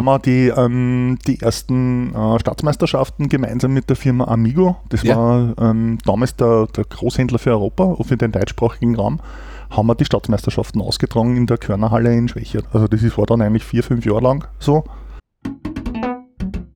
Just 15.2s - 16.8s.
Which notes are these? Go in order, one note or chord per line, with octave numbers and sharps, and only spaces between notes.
C#4
D4
C#4
B3
A3
B3
F#3
F3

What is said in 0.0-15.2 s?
haben auch die, ähm, die ersten äh, Staatsmeisterschaften gemeinsam mit der Firma Amigo. Das Ja. war ähm, damals der, der Großhändler für Europa, auch für den deutschsprachigen Raum, haben wir die Staatsmeisterschaften ausgetragen in der Körnerhalle in Schwächert. Also das ist, war dann eigentlich vier, fünf Jahre lang so.